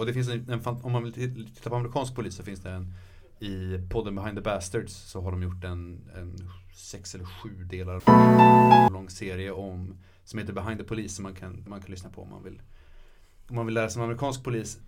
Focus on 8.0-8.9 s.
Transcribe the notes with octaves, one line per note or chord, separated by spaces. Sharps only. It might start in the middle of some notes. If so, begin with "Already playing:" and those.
B2 F#3 A3 B5
A5
G#5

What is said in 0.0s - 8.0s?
Och det finns en, en om man vill titta på amerikansk polis så finns det en i podden Behind the Bastards så har de gjort en, en sex eller sju delar